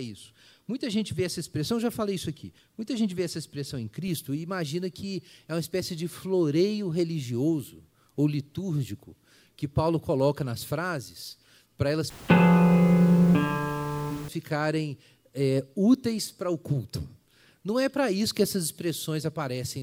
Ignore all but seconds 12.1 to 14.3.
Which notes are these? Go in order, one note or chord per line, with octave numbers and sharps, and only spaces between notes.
D3 F3 F#3 G#4 B4 A5
D3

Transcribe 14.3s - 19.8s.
ficarem é, úteis para o culto. Não é para isso que essas expressões aparecem